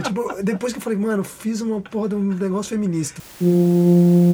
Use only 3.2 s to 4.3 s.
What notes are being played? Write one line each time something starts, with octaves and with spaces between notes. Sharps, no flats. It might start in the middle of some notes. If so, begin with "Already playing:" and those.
F3